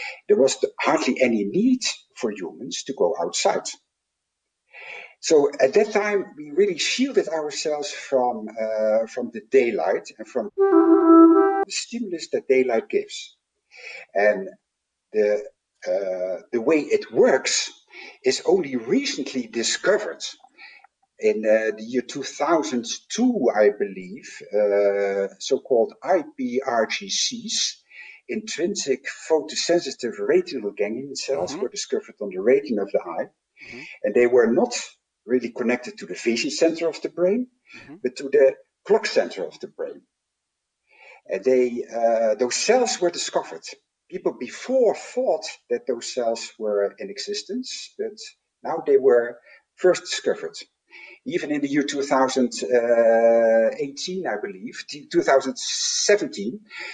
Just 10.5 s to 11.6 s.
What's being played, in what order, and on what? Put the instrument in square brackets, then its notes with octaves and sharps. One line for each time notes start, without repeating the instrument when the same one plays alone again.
[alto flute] G4
E4
G4
E4
G4
E4
E4
G4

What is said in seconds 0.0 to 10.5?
there was hardly any need for humans to go outside so at that time, we really shielded ourselves from uh, from the daylight and from